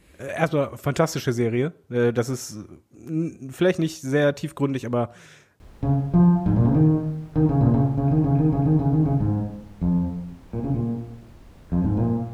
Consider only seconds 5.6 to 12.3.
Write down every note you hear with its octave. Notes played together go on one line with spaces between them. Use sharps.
C#3
F3
G#2
A#2
C#3
D#3
D#3
C#3
A#2
C#3
C#3
D#3
C#3
D#3
C#3
D#3
C#3
D#3
C#3
G#2
F2
A#2
C#3
A#2
F2
G#2
A#2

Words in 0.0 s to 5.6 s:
Äh, Erstmal fantastische Serie. Äh, Das ist äh, vielleicht nicht sehr tiefgründig, aber